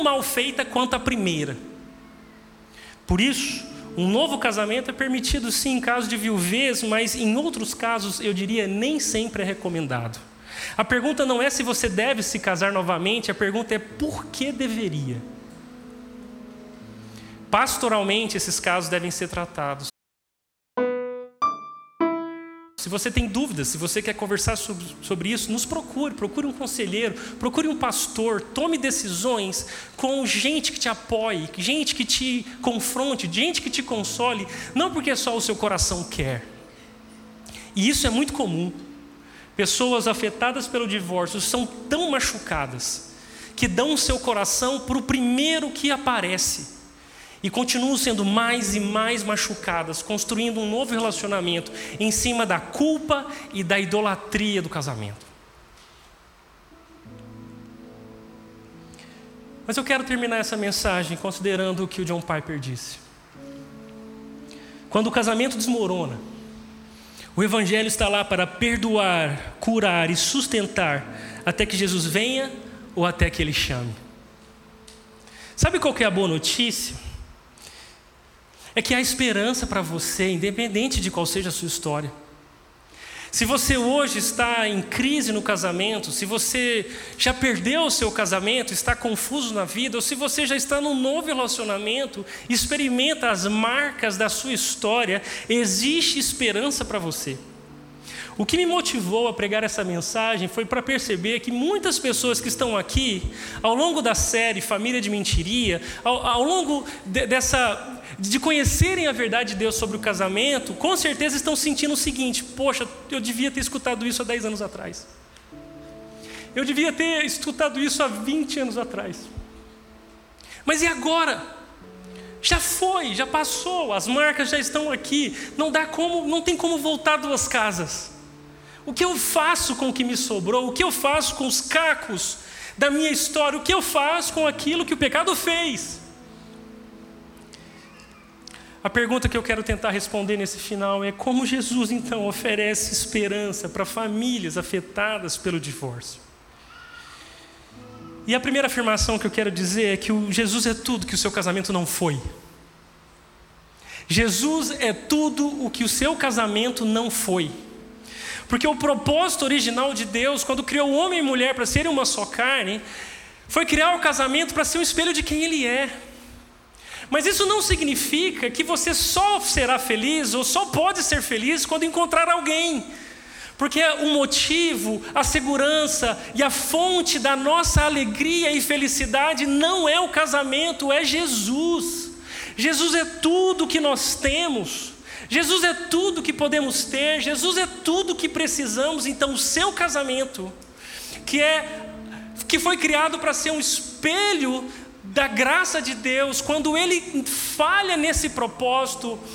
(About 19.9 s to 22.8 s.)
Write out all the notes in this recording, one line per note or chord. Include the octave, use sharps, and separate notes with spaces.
B3
D6
E4